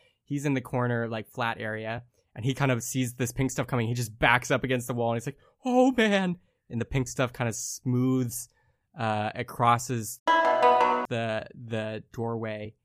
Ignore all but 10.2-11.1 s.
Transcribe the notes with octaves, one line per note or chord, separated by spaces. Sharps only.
E4
B2
B3
F#3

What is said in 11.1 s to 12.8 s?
the the doorway,